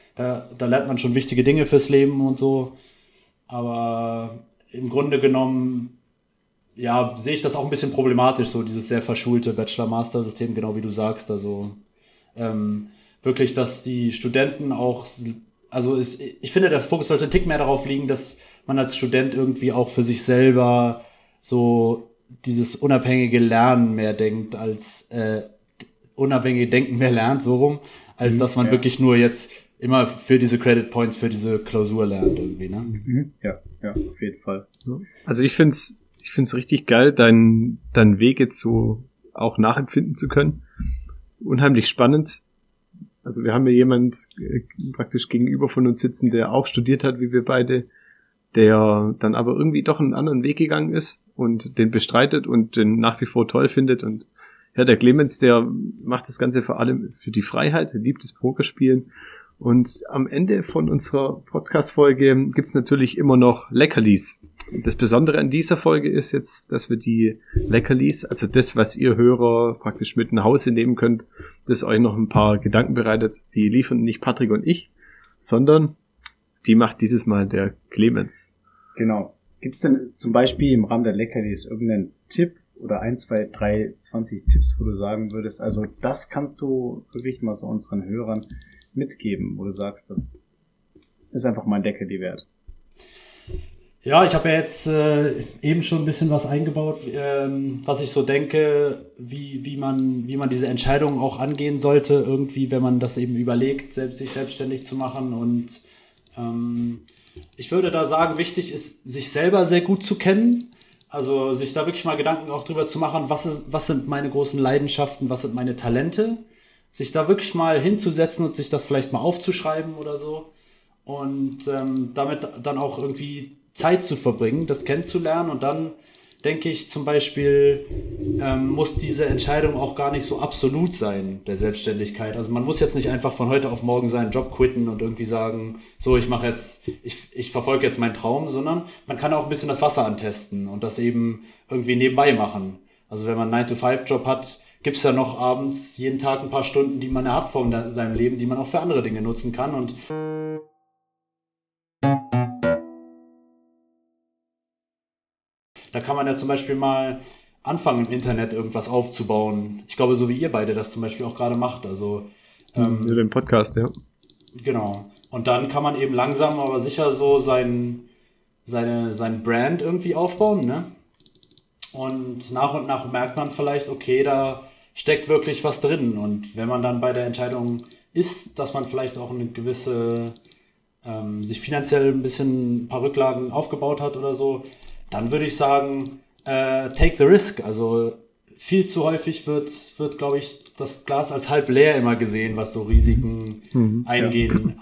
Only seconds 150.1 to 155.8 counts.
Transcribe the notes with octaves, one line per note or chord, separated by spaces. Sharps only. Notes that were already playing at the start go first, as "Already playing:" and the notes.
Already playing: D#3
C#3
B2
E2